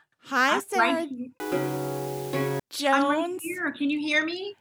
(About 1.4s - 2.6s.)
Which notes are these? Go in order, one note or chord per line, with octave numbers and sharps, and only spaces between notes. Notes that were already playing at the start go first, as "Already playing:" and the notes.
Already playing: D#4 F#4 G#4 B4
C#3 F#3 C#4
C#3 F#3 C#4 C#5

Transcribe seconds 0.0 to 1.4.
Hi, Sarah right here.